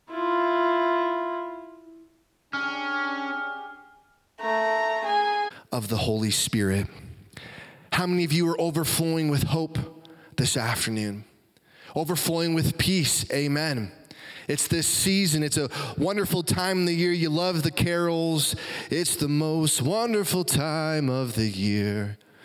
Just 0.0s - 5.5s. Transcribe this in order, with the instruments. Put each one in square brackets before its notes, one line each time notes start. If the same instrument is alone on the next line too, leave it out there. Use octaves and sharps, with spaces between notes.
[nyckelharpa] E4 F4
[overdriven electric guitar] C#4 [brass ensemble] D4 [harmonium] G4 G#4 G#5 [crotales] F6
[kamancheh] A3 A#5
G#4 G#5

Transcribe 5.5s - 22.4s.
of the Holy Spirit. How many of you are overflowing with hope this afternoon? Overflowing with peace, amen. It's this season. It's a wonderful time of the year. You love the carols. It's the most wonderful time of the year.